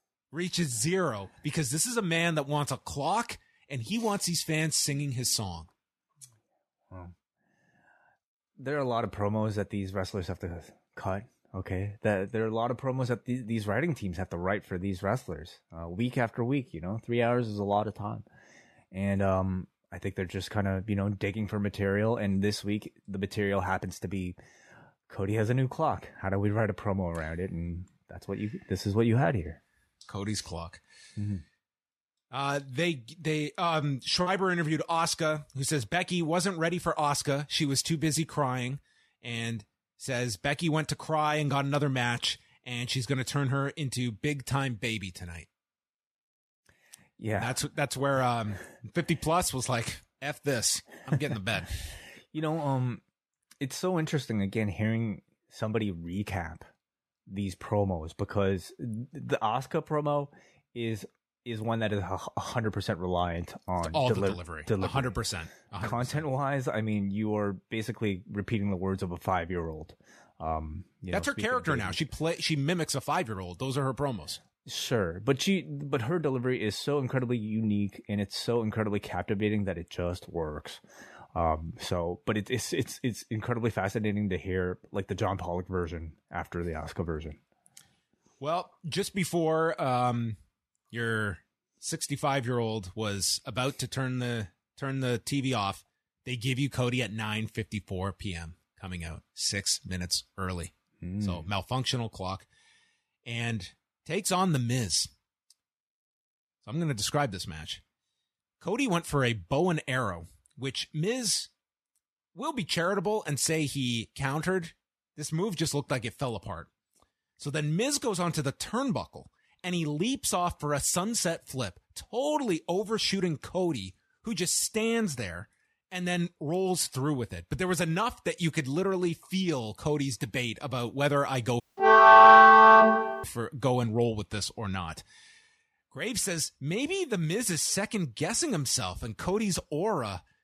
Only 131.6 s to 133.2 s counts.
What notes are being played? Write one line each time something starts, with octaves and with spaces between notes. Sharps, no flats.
A3 G4